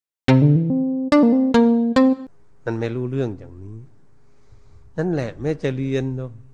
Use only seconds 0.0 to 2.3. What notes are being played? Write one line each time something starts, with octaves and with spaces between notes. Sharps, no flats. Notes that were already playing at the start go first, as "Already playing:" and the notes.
C3
D3
E3
C4
D4
A#3
C4
A#3
C4